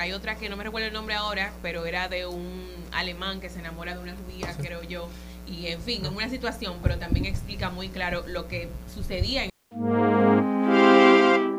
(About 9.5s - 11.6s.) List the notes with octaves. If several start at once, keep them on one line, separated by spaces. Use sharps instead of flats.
G#2 A#3
G#3 C4
E4 G4 C5 F5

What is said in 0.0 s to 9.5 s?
Hay otra que no me recuerdo el nombre ahora, pero era de un alemán que se enamora de una judía, creo yo y en fin, es una situación, pero también explica muy claro lo que sucedía en